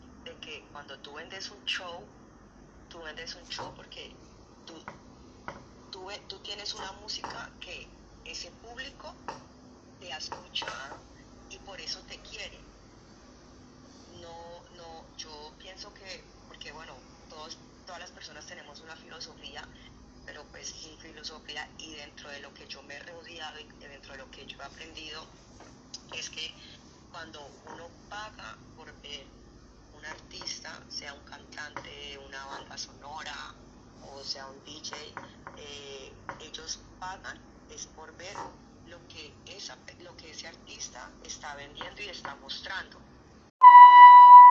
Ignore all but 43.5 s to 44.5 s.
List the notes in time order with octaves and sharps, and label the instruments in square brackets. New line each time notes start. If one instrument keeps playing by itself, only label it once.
[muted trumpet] B5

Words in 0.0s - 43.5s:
de que cuando tú vendes un show, tú vendes un show porque tú, tú, tienes una música que ese público te ha escuchado y por eso te quiere. No, no, yo pienso que, porque bueno, todos, todas las personas tenemos una filosofía, pero pues mi filosofía y dentro de lo que yo me he rodeado y dentro de lo que yo he aprendido, es que cuando uno paga por ver un artista, sea un cantante, una banda sonora o sea un DJ, eh, ellos pagan es por ver lo que, esa, lo que ese artista está vendiendo y está mostrando.